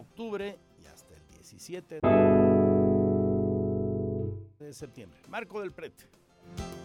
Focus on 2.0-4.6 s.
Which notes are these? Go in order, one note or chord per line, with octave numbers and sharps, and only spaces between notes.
G1 G2 B2 E4 G#4 A4